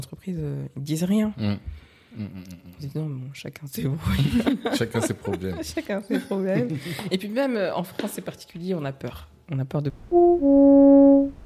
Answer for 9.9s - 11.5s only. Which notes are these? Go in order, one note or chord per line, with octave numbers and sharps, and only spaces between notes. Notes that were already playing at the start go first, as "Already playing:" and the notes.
F4
C#4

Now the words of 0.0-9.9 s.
entreprises ils disent rien. Ils disent non bon chacun ses brouilles, Chacun ses problèmes. chacun ses problèmes. et puis même euh, en France c'est particulier, on a peur, on a peur de